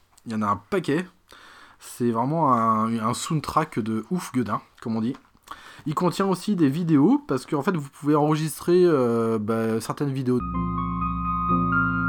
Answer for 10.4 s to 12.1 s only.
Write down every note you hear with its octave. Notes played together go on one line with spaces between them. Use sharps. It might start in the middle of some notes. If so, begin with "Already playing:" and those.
Already playing: C2 A#2 F3 C4 D#6
A#2 F3 C4 C6
C#6
C2 D#6
D#6
A#2 F3 C4 D#6
F6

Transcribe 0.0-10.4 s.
Il y en a un paquet. C'est vraiment un, un soundtrack de ouf gueudin, comme on dit. Il contient aussi des vidéos, parce qu'en fait, vous pouvez enregistrer euh, bah, certaines vidéos